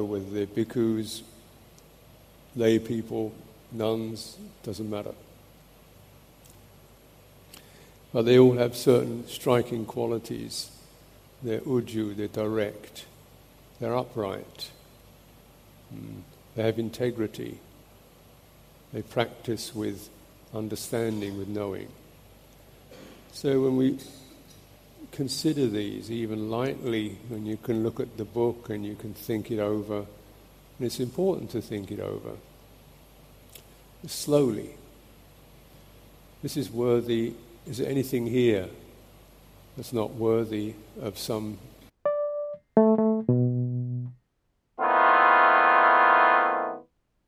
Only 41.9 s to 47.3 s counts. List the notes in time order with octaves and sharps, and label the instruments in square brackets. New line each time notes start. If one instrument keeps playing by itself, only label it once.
[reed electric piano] D5
A3
A3
B2
[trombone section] D#3 A3 B3 C4 E4 F4